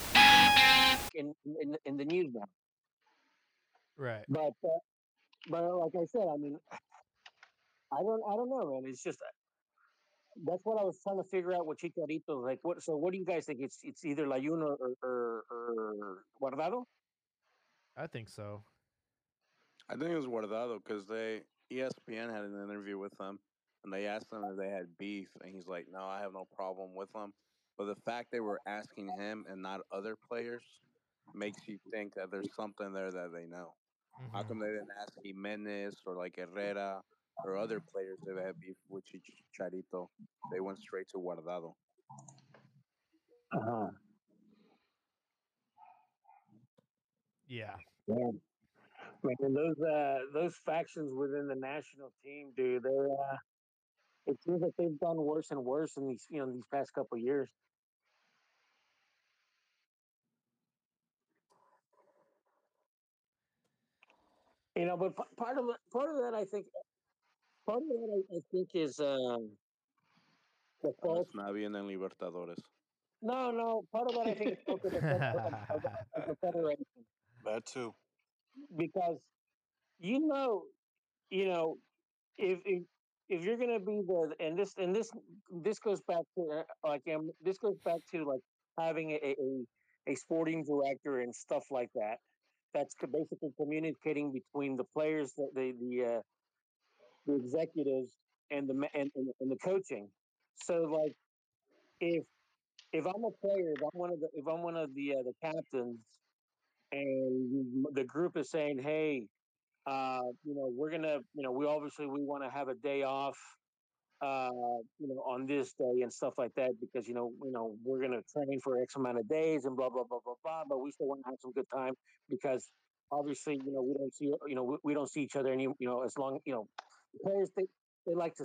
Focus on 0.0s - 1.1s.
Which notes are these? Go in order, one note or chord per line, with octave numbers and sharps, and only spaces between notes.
G2 B2 G#5
C4